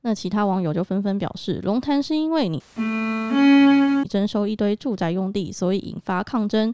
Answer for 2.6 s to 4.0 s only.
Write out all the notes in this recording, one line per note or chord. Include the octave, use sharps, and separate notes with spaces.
A3
C#4